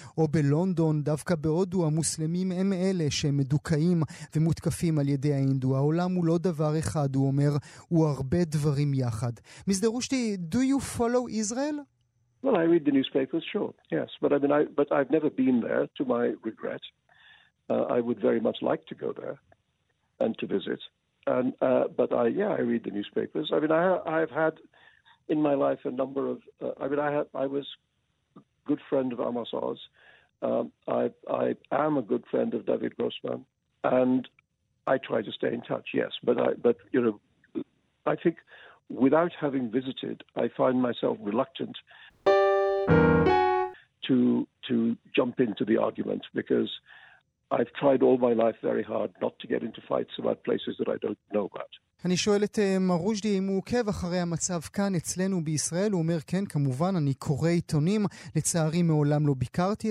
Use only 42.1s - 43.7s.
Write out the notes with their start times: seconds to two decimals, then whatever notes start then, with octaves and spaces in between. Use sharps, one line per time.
42.26 G4 D5
42.88 G1 E2 A#4
43.26 F#4 G#5